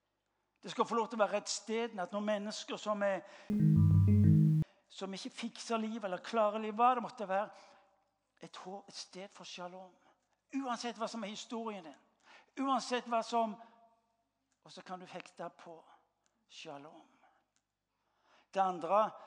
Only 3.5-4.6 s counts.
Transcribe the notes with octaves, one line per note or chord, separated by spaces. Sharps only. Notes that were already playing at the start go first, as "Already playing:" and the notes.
Already playing: G#3
D#3
G2
G2
G#3
D#3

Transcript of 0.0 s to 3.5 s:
Det skal få lov til å være et sted at når mennesker som, er,